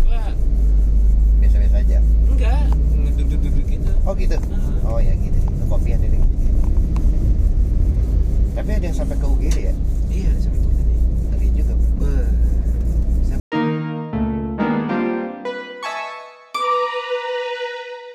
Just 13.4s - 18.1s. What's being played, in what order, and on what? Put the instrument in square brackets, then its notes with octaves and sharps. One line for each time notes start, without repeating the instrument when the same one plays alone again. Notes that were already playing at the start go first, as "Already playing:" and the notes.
[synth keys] D#3 A#3 D#4 A#4
C#2 A#2 A3
D#3 G3 G#3 A#3 B3 D4
G3 A#3 C4 D4 F4 G4
B4
D#5 E5 G#5 A5 C#6
[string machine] B4 A#5 [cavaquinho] D6